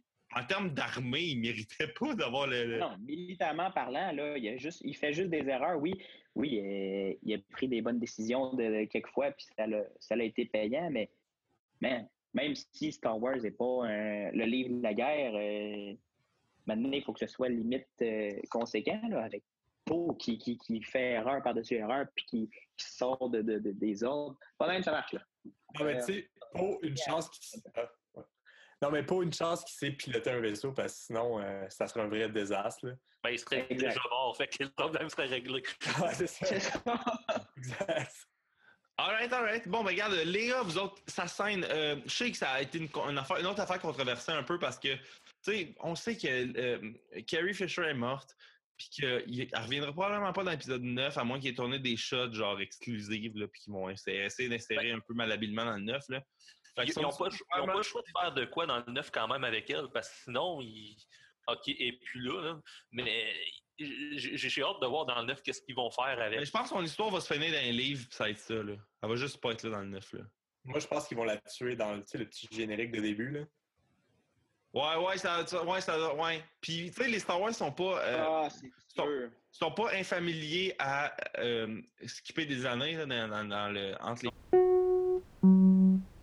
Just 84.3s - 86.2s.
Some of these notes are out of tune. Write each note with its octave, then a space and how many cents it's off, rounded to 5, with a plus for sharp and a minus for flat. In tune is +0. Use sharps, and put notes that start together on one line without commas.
F#4 -15
F#3 +35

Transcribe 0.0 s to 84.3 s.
en termes d'armée, il méritait pas d'avoir le. Non, militairement parlant, là, il, a juste, il fait juste des erreurs. Oui, oui, euh, il a pris des bonnes décisions de, quelquefois, puis ça l'a, ça été payant, mais man, même si Star Wars n'est pas un- le livre de la guerre, euh, maintenant, il faut que ce soit limite euh, conséquent là, avec Poe qui, qui, qui fait erreur par-dessus erreur, puis qui, qui sort de, de- de- des ordres. Pas même ça marche là. Non, mais tu sais, pas une chance ouais. Non, mais pas une chance qu'il sait piloter un vaisseau parce que sinon, euh, ça serait un vrai désastre. Là. Ben, il serait Exact. déjà mort, fait que le problème serait réglé. Ouais, c'est ça. Exact. Alright, alright. Bon, ben regarde, Léa, vous autres, sa scène, euh, je sais que ça a été une, une affaire- une autre affaire controversée un peu parce que, tu sais, on sait que euh, Carrie Fisher est morte, puis qu'elle reviendra probablement pas dans l'épisode 9, à moins qu'il ait tourné des shots genre exclusives, là, puis qu'ils vont essayer, essayer d'insérer un peu malhabilement dans le 9. Là. Ils n'ont pas, ils le choix de faire de quoi dans le neuf quand même avec elle, parce que sinon, il... OK, et puis là, là, mais j'ai hâte de voir dans le neuf qu'est-ce qu'ils vont faire Mais avec. je pense que son histoire va se finir dans livres, puis ça va être ça. Là. Elle va juste pas être là dans le 9. Là. Moi, je pense qu'ils vont la tuer dans le petit générique de début. Là. Ouais, ouais, ça, ouais, ça, ouais. Puis, tu sais, les Star Wars sont pas. euh, Ah, sont pas infamiliés à euh, skipper des années là, dans, dans- dans le, entre les